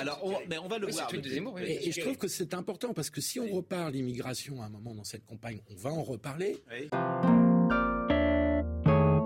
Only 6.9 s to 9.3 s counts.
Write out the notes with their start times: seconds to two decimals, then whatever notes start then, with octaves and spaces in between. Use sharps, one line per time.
6.92 C3 E3 F3
7.23 F3 A#3 C4
7.70 G1 D5 F6 G6
8.10 D#2 D4 C#5 E5
8.86 F2 D#3 A3 E4 G#4 C#5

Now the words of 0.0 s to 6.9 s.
Alors, on, mais on va le voir. et, je trouve que c'est important parce que si on repart l'immigration à un moment dans cette campagne, on va en reparler.